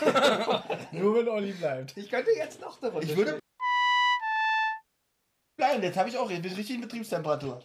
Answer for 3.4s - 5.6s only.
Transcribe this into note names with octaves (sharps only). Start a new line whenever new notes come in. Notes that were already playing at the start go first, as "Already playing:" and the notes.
B5
A5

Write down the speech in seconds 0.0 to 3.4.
Nur wenn Olli bleibt. Ich könnte jetzt noch eine Runde Ich würde spielen.